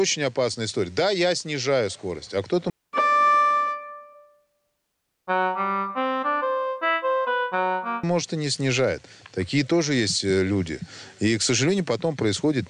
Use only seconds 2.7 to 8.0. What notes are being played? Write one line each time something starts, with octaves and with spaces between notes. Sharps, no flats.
D5
F#3
G3
C4
D4
C5
E4
C5
B4
F#3
A#3